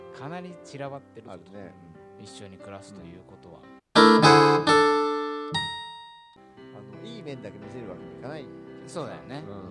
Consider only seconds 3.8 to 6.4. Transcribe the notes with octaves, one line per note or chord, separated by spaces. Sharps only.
A3 D4 E4 A#4
D3 E4 G#4 C5 F#5
D4 A4
A#5